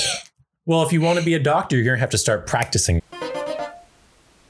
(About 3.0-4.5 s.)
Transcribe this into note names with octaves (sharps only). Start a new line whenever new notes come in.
F4
C4 D#4 B4
C5
D4 F4
D5
C4 D#4 D#5
B3 D4 F5